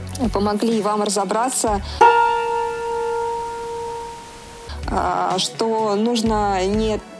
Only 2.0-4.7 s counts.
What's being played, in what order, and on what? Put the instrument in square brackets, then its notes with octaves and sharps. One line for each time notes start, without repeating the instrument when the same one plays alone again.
[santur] A#4 A5 A#5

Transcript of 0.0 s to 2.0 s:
помогли вам разобраться,